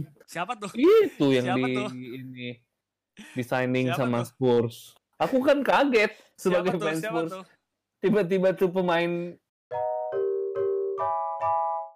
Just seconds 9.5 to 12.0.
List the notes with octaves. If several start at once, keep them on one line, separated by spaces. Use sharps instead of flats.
B4 D#5 F#5 A#5
G4 A#4 C#5
G4 A#4 C#5
C#5 E5 G#5 B5 D6
C#5 E5 G#5 B5 D6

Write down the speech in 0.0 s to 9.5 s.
siapa tuh itu yang Siapa di tuh? ini di signing Siapa sama tuh? Spurs. Aku kan kaget sebagai siapa fans Spurs. Tiba-tiba tuh pemain